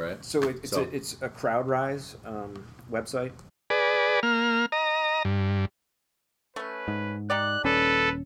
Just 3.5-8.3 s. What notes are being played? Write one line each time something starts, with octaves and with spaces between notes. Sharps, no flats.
G#4 B4 D5
A#3 F6
D#5 A#5
G2
A3 C#4 B4
G#2
D#4 G4 D5 F#6
D#1 C#4 A4 B4